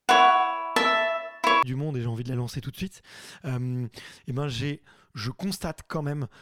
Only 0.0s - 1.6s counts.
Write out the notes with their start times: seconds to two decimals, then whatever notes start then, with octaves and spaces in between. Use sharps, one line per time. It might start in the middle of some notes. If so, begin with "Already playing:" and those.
0.09 E4 C#5 F#5
0.76 E5 A5
1.44 E4 C#5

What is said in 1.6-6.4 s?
du monde et j'ai envie de la lancer tout de suite. Euh, et ben j'ai, je constate quand même